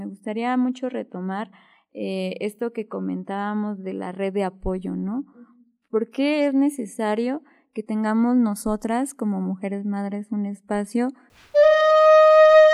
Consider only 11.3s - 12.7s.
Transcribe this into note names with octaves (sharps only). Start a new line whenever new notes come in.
D5
D#5